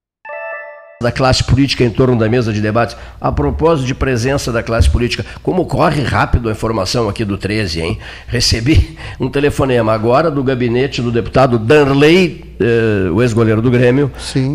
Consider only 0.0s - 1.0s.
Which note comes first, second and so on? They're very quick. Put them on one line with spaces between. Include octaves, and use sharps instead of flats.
A5 D5 E5